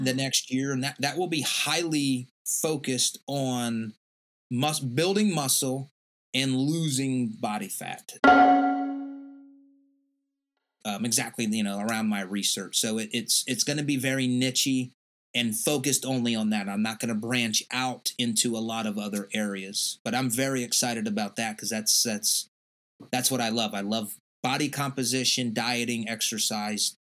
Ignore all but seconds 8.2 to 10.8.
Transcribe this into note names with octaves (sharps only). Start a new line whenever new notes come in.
C#4 F#5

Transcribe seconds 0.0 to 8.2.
the next year and that, that will be highly focused on mus- building muscle and losing body fat.